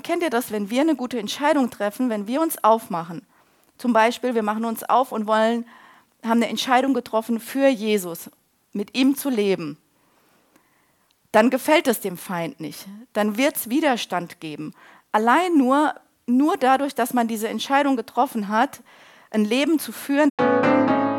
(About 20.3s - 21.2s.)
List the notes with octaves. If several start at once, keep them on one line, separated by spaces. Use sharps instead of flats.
A2 B3 C#4
A2 C4 D4
A2 C#4 D#4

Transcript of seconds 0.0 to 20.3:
kennt ihr das, wenn wir eine gute Entscheidung treffen, wenn wir uns aufmachen? Zum Beispiel, wir machen uns auf und wollen, haben eine Entscheidung getroffen für Jesus, mit ihm zu leben. Dann gefällt es dem Feind nicht. Dann wird es Widerstand geben. Allein nur, nur dadurch, dass man diese Entscheidung getroffen hat, ein Leben zu führen,